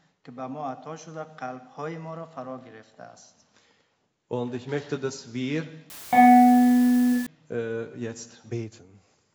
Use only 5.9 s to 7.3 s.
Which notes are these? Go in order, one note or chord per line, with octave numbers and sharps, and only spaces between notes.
B3 F#5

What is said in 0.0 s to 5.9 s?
که به ما عطا شده قلبهای ما را فرا گرفته است. Und ich möchte, dass wir